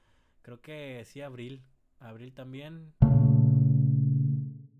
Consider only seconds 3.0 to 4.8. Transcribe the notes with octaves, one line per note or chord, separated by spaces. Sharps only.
A#2 C#3 A3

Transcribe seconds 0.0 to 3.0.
creo que sí, abril. Abril también.